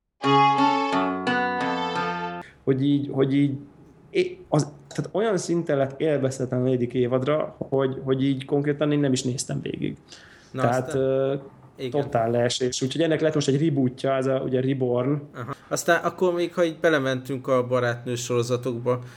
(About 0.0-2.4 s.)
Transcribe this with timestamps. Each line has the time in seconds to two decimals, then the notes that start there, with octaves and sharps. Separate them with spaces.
0.23 C#3 G#4
0.58 C#4 A4
0.92 F#2
1.27 B3
1.61 F2 A4
1.95 F3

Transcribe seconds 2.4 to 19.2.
hogy így, hogy így az, tehát olyan szinten lett élvezhetetlen a negyedik évadra, hogy, hogy így konkrétan én nem is néztem végig. Na Tehát aztán... Igen. totál leesés. Úgyhogy ennek lett most egy rebootja, ez a ugye Reborn. Aha. Aztán akkor még, ha így belementünk a barátnő sorozatokba,